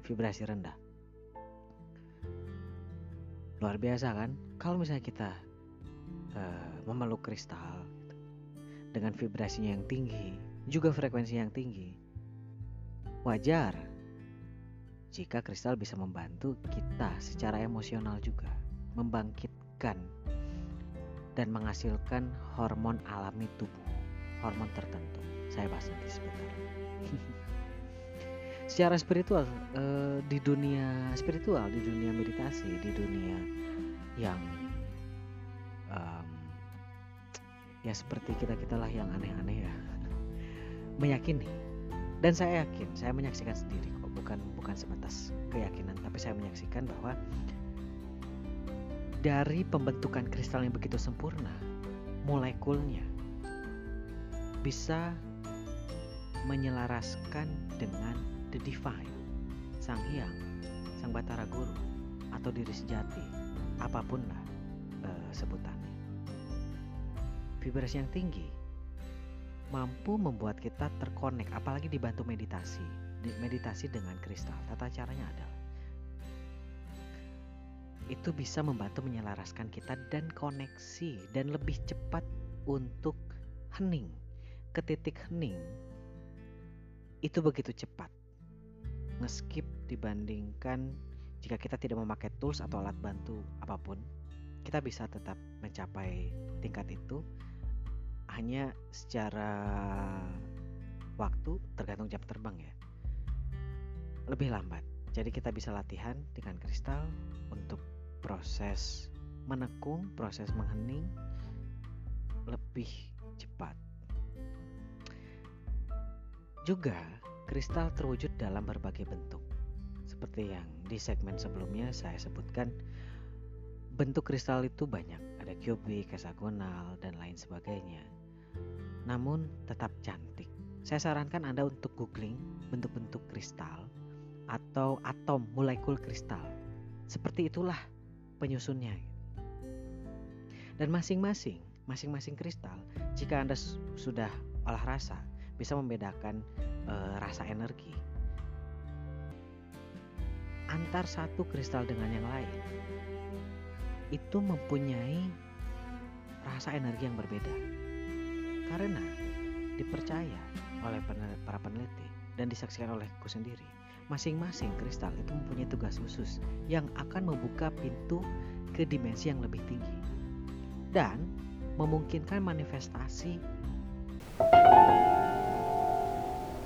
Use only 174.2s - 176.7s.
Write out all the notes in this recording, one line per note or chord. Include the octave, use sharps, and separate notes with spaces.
E5
F5
F#5
G#5
A5
G#5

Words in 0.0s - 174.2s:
Vibrasi rendah. Luar biasa kan? Kalau misalnya kita uh, memeluk kristal dengan vibrasinya yang tinggi, juga frekuensi yang tinggi. Wajar jika kristal bisa membantu kita secara emosional juga, membangkitkan dan menghasilkan hormon alami tubuh, hormon tertentu. Saya bahas nanti sebentar. secara spiritual eh, di dunia spiritual, di dunia meditasi, di dunia yang ya seperti kita kitalah yang aneh-aneh ya. Meyakini dan saya yakin saya menyaksikan sendiri kok bukan bukan sebatas keyakinan tapi saya menyaksikan bahwa dari pembentukan kristal yang begitu sempurna molekulnya bisa menyelaraskan dengan the divine sang hyang sang batara guru atau diri sejati apa pun lah uh, sebutannya vibrasi yang tinggi mampu membuat kita terkonek apalagi dibantu meditasi. Meditasi dengan kristal, tata caranya adalah itu bisa membantu menyelaraskan kita dan koneksi dan lebih cepat untuk hening. Ke titik hening itu begitu cepat. Ngeskip dibandingkan jika kita tidak memakai tools atau alat bantu apa pun kita bisa tetap mencapai tingkat itu hanya secara waktu tergantung jam terbang ya lebih lambat jadi kita bisa latihan dengan kristal untuk proses menekung, proses menghening lebih cepat. Juga, kristal terwujud dalam berbagai bentuk. Seperti yang di segmen sebelumnya saya sebutkan, bentuk kristal itu banyak, ada kubik, hexagonal, dan lain sebagainya. Namun tetap cantik. Saya sarankan Anda untuk googling bentuk-bentuk kristal atau atom molekul kristal. Seperti itulah penyusunnya. Dan masing-masing, masing-masing kristal, jika Anda sudah olah rasa, bisa membedakan e, rasa energi antar satu kristal dengan yang lain. Itu mempunyai rasa energi yang berbeda. Karena dipercaya oleh para peneliti dan disaksikan olehku sendiri Masing-masing kristal itu mempunyai tugas khusus yang akan membuka pintu ke dimensi yang lebih tinggi dan memungkinkan manifestasi